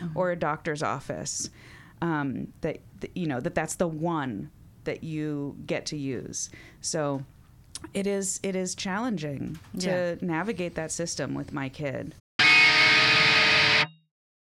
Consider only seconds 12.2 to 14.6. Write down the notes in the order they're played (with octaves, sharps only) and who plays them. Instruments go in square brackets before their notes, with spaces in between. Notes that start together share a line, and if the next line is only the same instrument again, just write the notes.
[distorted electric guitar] D3 D#4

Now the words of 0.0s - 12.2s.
or a doctor's office. Um, that, that you know that that's the one that you get to use. So it is it is challenging to navigate that system with my kid.